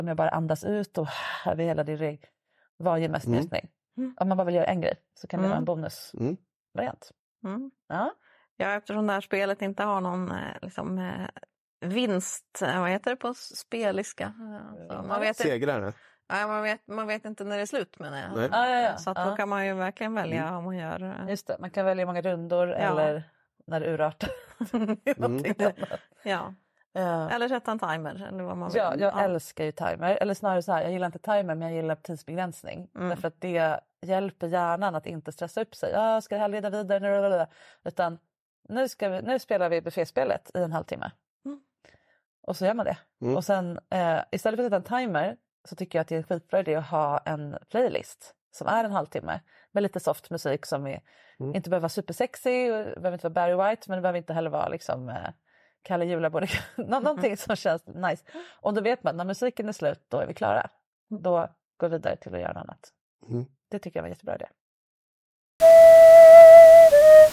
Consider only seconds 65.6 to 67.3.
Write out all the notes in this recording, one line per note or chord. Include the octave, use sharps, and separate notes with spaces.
E5
D5
D#5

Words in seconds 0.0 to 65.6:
om jag bara andas ut och över hela din rygg? Vad ger mest Mm. njutning? Om man bara vill göra en grej så kan det Mm. vara en bonusvariant. Mm. Mm. Ja. Ja, eftersom det här spelet inte har någon eh, liksom, eh, vinst, eh, vad heter det på speliska? Eh, så man, vet inte, Segrare. ja, man, vet, man vet inte när det är slut menar jag. Nej. Ja, ja, ja. Så att Ja. då kan man ju verkligen välja om man gör... eh, Just det, man kan välja många rundor eller när det urartar. Annat. Ja. Eh, Eller sätta en timer eller vad man vill. Ja, jag älskar ju timer. Eller snarare så här, jag gillar inte timer men jag gillar tidsbegränsning. Mm. Därför att det hjälper hjärnan att inte stressa upp sig. Ja, ska det här leda vidare? Utan nu, ska vi, nu spelar vi bufféspelet i en halvtimme. Mm. Och så gör man det. Mm. Och sen eh, istället för att sätta en timer så tycker jag att det är en skitbra idé att ha en playlist som är en halvtimme med lite soft musik som är, Mm. inte behöver vara supersexy, behöver inte vara Barry White men det behöver inte heller vara liksom eh, Kalle Julabode, Nå- någonting som känns nice. Och då vet man när musiken är slut, då är vi klara. Då går vi vidare till att göra något annat. Mm. Det tycker jag var en jättebra idé.